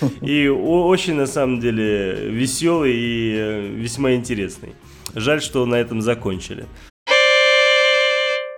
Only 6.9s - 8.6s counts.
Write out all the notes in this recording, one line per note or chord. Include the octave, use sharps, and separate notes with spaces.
C5 D5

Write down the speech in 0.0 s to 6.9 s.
И очень, на самом деле, веселый и э, весьма интересный. Жаль, что на этом закончили.